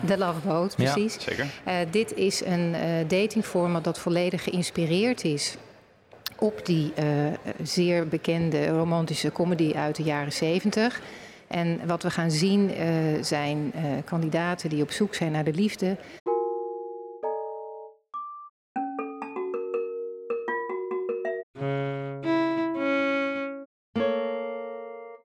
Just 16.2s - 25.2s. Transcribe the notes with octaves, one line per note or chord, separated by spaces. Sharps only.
F4 F#4 A#4 G#5
A4 D5 D#5 G#5 A#5
D6
C#4
A4
A5
F#4
A#4
A#4
A#4
F4
F#4
F#4
A#4
E5
C#3
E4
C#4
A#3 A4 C#5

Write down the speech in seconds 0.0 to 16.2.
De Love Boat, Ja, precies. Zeker. Eh, dit is een eh datingformat dat volledig geïnspireerd is op die eh, zeer bekende romantische comedy uit de jaren 70. En wat we gaan zien eh, zijn eh, kandidaten die op zoek zijn naar de liefde,